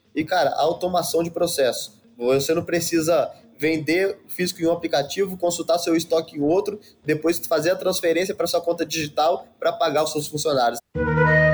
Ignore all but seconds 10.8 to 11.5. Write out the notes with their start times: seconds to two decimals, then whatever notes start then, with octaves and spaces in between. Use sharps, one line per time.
10.95 D#2 D#3 B4
11.05 A#4
11.16 B4
11.26 D#5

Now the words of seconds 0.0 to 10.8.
E, cara, a automação de processo. Você não precisa vender físico em um aplicativo, consultar seu estoque em outro, depois fazer a transferência para sua conta digital para pagar os seus funcionários.